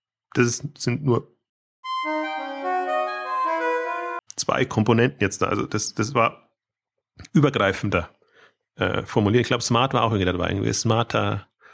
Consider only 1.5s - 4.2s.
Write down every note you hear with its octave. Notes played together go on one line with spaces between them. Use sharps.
C6
D#4
G5
C#4
F#4
D#5
G#5
C5
E4
B4
F4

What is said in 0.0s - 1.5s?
das ist, sind nur